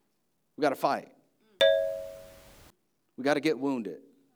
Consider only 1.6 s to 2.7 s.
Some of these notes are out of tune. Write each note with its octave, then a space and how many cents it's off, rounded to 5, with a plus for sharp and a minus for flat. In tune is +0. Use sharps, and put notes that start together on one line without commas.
C#5 -10 E5 -35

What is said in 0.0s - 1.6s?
We got to fight.